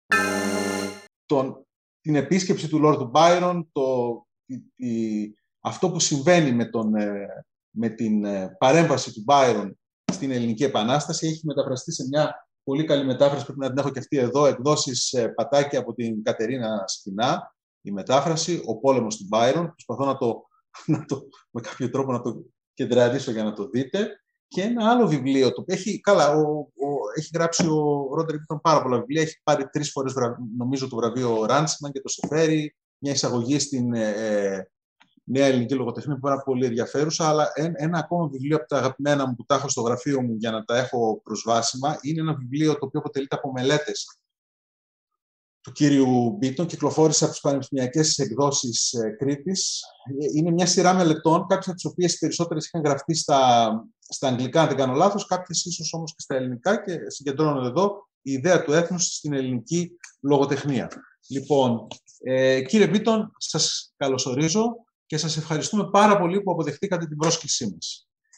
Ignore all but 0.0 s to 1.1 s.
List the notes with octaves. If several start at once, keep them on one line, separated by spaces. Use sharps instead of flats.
G2 G#3 E6 F6 G6 A6 C7 D#7